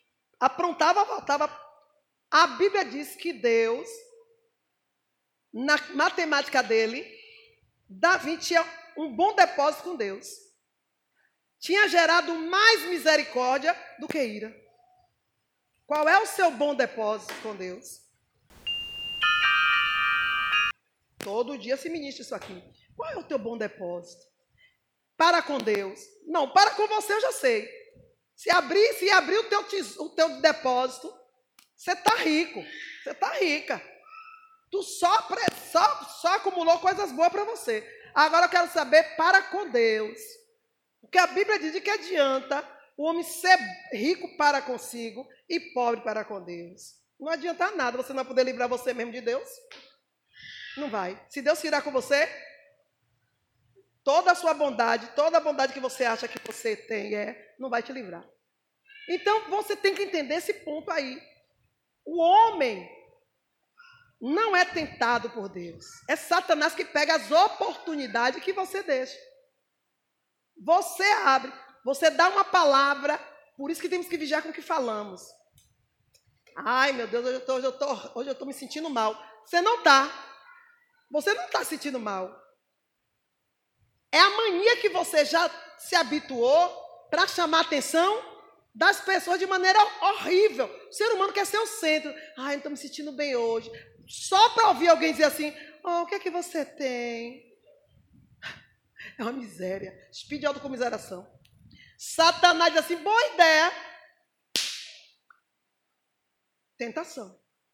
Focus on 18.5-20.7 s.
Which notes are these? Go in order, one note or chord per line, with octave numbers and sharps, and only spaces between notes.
F7
D#6 F6 A6 D#7 F#7 G7
D6 E6 G6 A#6 D7 F7
A#6 F#7
D#6 G#6 D7 D#7 F7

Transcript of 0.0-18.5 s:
Aprontava, voltava. A Bíblia diz que Deus, na matemática dele, Davi tinha um bom depósito com Deus. Tinha gerado mais misericórdia do que ira. Qual é o seu bom depósito com Deus?